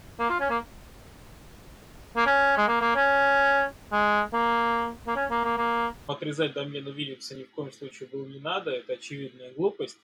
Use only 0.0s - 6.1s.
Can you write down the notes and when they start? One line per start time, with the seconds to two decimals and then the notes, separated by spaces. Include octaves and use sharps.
0.19 A#3
0.29 F4
0.40 C#4
0.50 A#3
2.17 A#3
2.26 C#4
2.57 G#3
2.68 A#3
2.81 A#3
2.95 C#4
3.92 G#3
4.33 A#3
5.07 A#3
5.16 C#4
5.30 A#3
5.44 A#3
5.58 A#3